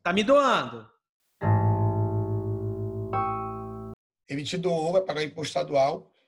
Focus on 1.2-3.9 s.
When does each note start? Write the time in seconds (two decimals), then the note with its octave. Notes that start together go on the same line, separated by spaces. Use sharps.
1.41 A1 G#2 G#4 A5 A#6
3.13 G5 C#6 D#6 E6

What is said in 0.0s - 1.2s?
Tá me doando.